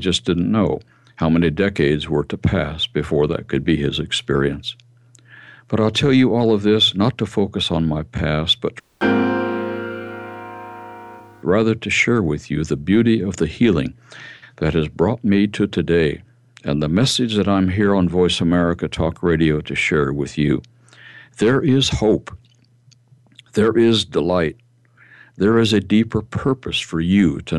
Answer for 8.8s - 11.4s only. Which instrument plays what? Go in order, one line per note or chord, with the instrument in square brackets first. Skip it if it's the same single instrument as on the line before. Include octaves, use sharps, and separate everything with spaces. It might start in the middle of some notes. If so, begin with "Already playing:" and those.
[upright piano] G#2 A#3 C4 F4 G6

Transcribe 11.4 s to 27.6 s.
rather to share with you the beauty of the healing that has brought me to today and the message that I'm here on Voice America Talk Radio to share with you. There is hope. There is delight. There is a deeper purpose for you to